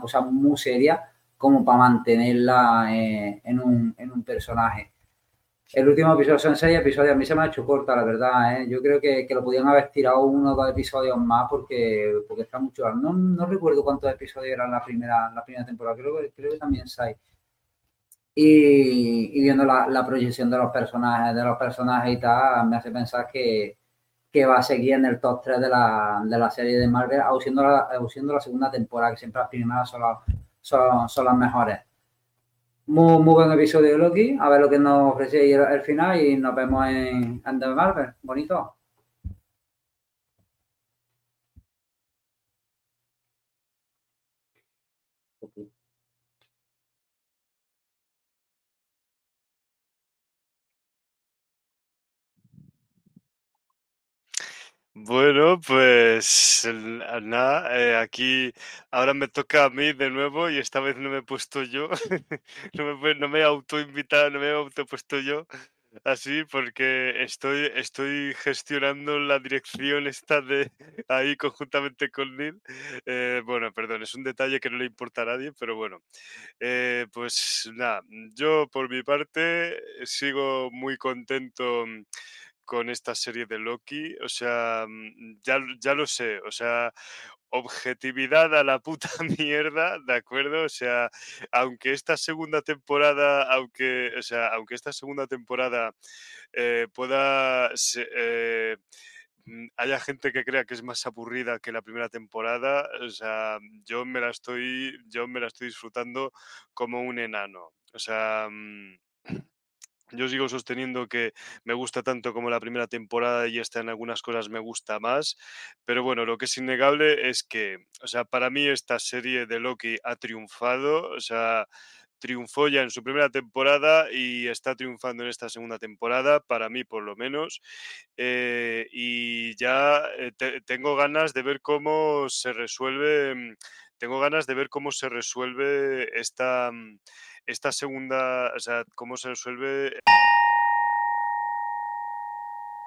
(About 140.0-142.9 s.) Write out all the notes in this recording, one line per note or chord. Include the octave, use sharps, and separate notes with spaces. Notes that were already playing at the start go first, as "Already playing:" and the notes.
G#5 A#5 A#6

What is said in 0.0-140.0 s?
cosa muy seria como para mantenerla eh, en, un, en un personaje. El último episodio son seis episodios. A mí se me ha hecho corta, la verdad. ¿eh? Yo creo que, que, lo podían haber tirado uno o dos episodios más porque, porque está mucho. No, no recuerdo cuántos episodios eran la primera, la primera temporada. Creo, creo que también seis. Y, viendo la, proyección de los personajes, de los personajes y tal, me hace pensar que, que va a seguir en el top 3 de la, de la serie de Marvel, aun siendo, la, segunda temporada, que siempre las primeras son, son, son las mejores. Muy, muy, buen episodio de Loki. A ver lo que nos ofrece el, el final y nos vemos en, en The Marvel. Bonito. Bueno, pues nada, eh, aquí ahora me toca a mí de nuevo y esta vez no me he puesto yo, no me, no me he autoinvitado, no me he autopuesto yo así porque estoy, estoy gestionando la dirección esta de ahí conjuntamente con Neil. Eh, bueno, perdón, es un detalle que no le importa a nadie, pero bueno, eh, pues nada, yo por mi parte sigo muy contento con esta serie de Loki. O sea, mm, ya, ya lo sé. O sea, objetividad a la puta mierda, ¿de acuerdo? O sea, aunque esta segunda temporada, aunque, o sea, aunque esta segunda temporada eh, pueda eh, mm, haya gente que crea que es más aburrida que la primera temporada, o sea, yo me la estoy, yo me la estoy disfrutando como un enano. O sea, mm, yo sigo sosteniendo que me gusta tanto como la primera temporada y esta en algunas cosas me gusta más, pero bueno, lo que es innegable es que, o sea, para mí esta serie de Loki ha triunfado, o sea, triunfó ya en su primera temporada y está triunfando en esta segunda temporada, para mí por lo menos. Eh, y ya eh, te, tengo ganas de ver cómo se resuelve, mm, tengo ganas de ver cómo se resuelve esta mm, esta segunda, o sea, cómo se resuelve